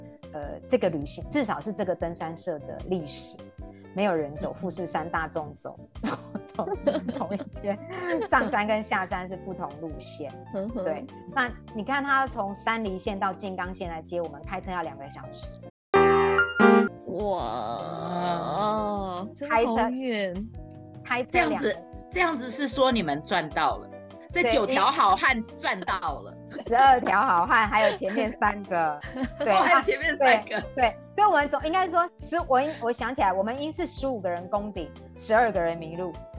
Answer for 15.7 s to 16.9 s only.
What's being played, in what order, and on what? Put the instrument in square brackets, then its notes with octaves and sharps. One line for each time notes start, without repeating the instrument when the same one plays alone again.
[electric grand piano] E2 G4
F6
G#3 A#3 G4